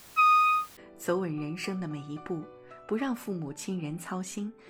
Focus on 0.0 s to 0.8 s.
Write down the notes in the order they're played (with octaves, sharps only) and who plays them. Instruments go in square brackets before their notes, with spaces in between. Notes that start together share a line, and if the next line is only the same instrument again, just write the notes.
[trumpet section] D#6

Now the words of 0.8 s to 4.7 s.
走稳人生的每一步，不让父母亲人操心，